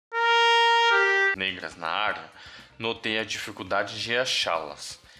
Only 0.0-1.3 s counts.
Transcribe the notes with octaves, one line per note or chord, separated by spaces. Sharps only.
A#4
G4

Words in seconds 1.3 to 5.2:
negras na área, notei a dificuldade de achá-las